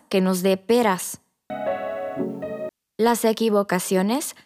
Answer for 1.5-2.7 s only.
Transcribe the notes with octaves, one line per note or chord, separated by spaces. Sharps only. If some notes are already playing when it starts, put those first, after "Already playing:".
Already playing: C#3 G#3 B3 D#5 E5 F#5 G#5
C#5 E5
C#3 F#3 A3
D#5